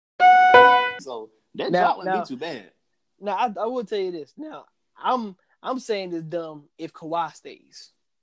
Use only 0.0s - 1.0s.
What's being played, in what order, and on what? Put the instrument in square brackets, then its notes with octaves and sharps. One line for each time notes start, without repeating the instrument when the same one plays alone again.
[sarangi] F#5
[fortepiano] B4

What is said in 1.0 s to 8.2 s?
So that Now- job wouldn't now- be too bad. Now I, I will tell you this. Now I'm I'm saying this dumb if Kawhi stays.